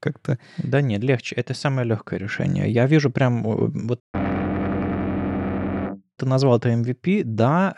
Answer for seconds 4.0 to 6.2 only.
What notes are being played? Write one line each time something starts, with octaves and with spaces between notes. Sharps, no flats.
F1 G2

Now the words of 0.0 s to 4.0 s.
как-то... Да нет, легче, это самое легкое решение. Я вижу прям, вот